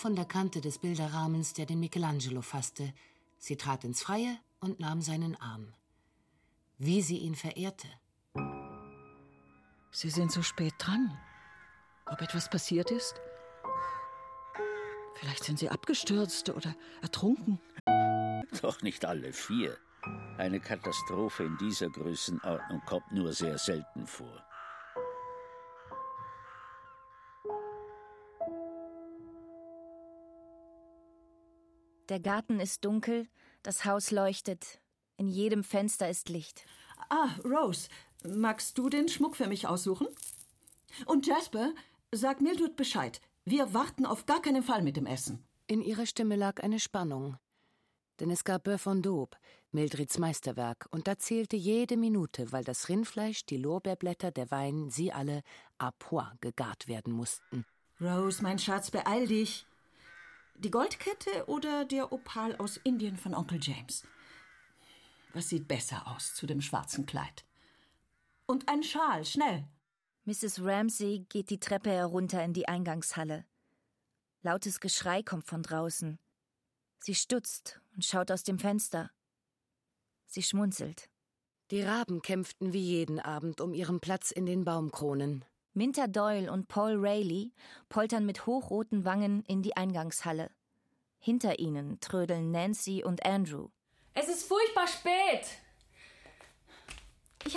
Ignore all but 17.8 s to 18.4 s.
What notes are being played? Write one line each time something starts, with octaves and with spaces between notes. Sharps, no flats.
A2 F#5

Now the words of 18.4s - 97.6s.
Doch nicht alle vier. Eine Katastrophe in dieser Größenordnung kommt nur sehr selten vor. Der Garten ist dunkel, das Haus leuchtet, in jedem Fenster ist Licht. Ah, Rose, magst du den Schmuck für mich aussuchen? Und Jasper, sag Mildred Bescheid. Wir warten auf gar keinen Fall mit dem Essen. In ihrer Stimme lag eine Spannung. Denn es gab Bœuf en Daube, Mildreds Meisterwerk, und da zählte jede Minute, weil das Rindfleisch, die Lorbeerblätter, der Wein, sie alle à point gegart werden mussten. Rose, mein Schatz, beeil dich. Die Goldkette oder der Opal aus Indien von Onkel James? Was sieht besser aus zu dem schwarzen Kleid? Und ein Schal, schnell! Mrs. Ramsey geht die Treppe herunter in die Eingangshalle. Lautes Geschrei kommt von draußen. Sie stutzt und schaut aus dem Fenster. Sie schmunzelt. Die Raben kämpften wie jeden Abend um ihren Platz in den Baumkronen. Minter Doyle und Paul Rayleigh poltern mit hochroten Wangen in die Eingangshalle. Hinter ihnen trödeln Nancy und Andrew. Es ist furchtbar spät. Ich